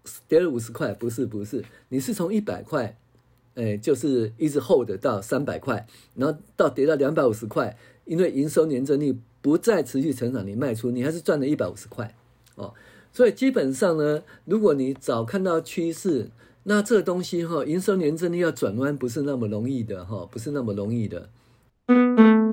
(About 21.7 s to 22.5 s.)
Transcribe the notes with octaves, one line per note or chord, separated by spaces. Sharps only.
B3
A3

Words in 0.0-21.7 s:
跌了五十块？不是不是，你是从一百块，哎，就是一直 hold 到三百块，然后到跌到两百五十块，因为营收年增率不再持续成长，你卖出，你还是赚了一百五十块 哦。所以基本上呢，如果你早看到趋势，那这东西哈，营收年增率要转弯不是那么容易的哈，不是那么容易的。